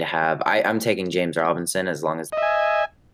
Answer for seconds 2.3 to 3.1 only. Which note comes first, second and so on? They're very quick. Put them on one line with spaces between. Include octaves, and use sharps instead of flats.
D#5 E5 G#5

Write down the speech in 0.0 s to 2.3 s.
have. I, I'm taking James Robinson as long as